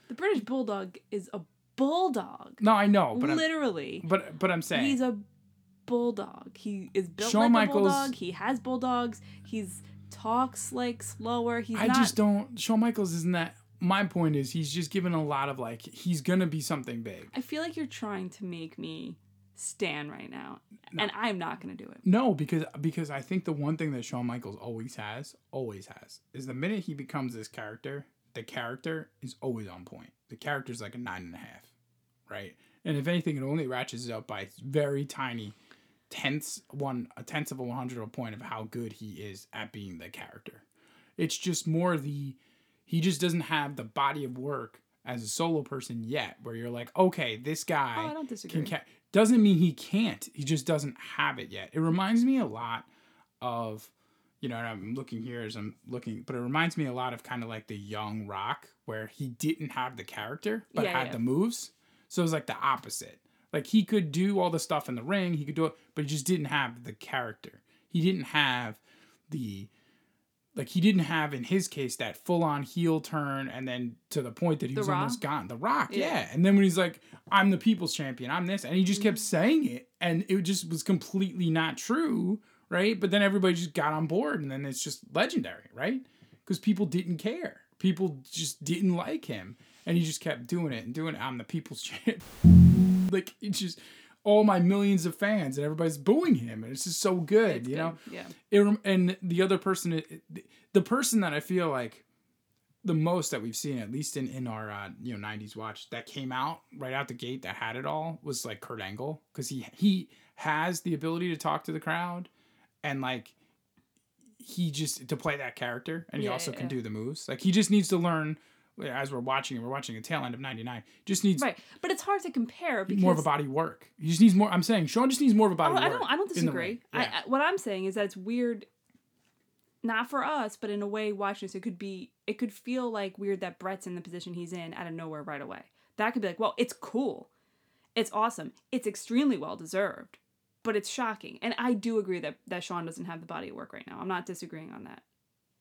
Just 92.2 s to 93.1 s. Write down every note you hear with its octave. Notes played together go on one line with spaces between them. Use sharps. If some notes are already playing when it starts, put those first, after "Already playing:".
F2 C3 F3 A3
F#3 A#3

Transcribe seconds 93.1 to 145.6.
Like it's just all my millions of fans and everybody's booing him. And it's just so good, It's you good, know? yeah. it and the other person it- the person that i feel like the most that we've seen at least in in our uh, you know 90s watch that came out right out the gate that had it all was like kurt angle because he he has the ability to talk to the crowd and like he just to play that character and he Yeah, also yeah, can yeah. do the moves like he just needs to learn as we're watching we're watching a tail end of 99 just needs Right, but it's hard to compare because more of a body work he just needs more i'm saying shawn just needs more of a body Oh, I work don't. I don't disagree. I, Yeah. I, what I'm saying is that it's weird, not for us, but in a way, watching this, it could be. It could feel like weird that Bret's in the position he's in out of nowhere right away. That could be like, well, it's cool, it's awesome, it's extremely well deserved, but it's shocking. And I do agree that that Shawn doesn't have the body of work right now. I'm not disagreeing on that.